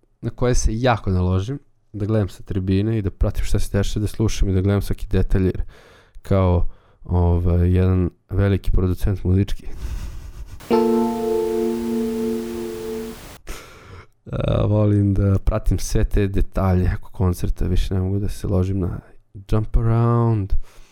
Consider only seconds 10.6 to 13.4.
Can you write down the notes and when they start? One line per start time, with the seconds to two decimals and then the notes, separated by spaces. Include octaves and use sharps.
10.71 A#3 F4 A4